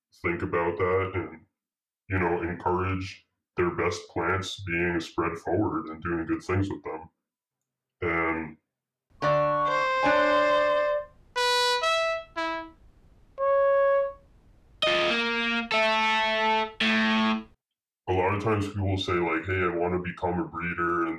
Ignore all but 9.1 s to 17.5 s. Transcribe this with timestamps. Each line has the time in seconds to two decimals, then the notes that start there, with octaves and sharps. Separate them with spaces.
9.22 D3 D4 D5 C#6
9.67 C5
10.03 D4 C#5 D5 G#5
11.36 B4
11.83 E5
12.37 E4
13.40 C#5
14.83 F4 D#5
15.10 A#3
15.72 A4 E5
16.82 A2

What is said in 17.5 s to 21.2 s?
a lot of times people say like, "Hey, I want to become a breeder and